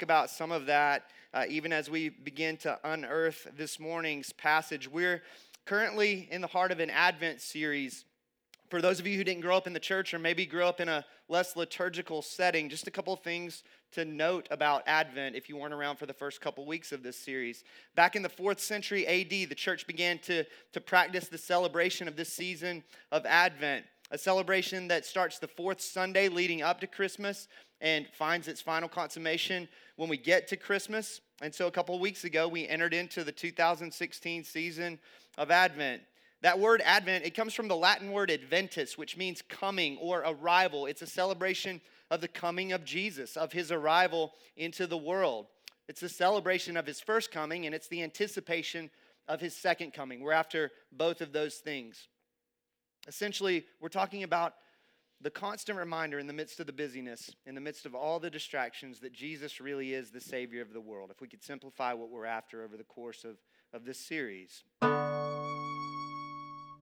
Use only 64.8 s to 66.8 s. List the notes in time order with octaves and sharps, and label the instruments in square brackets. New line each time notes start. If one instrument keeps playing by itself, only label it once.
[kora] D3 B3 D4 [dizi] C#6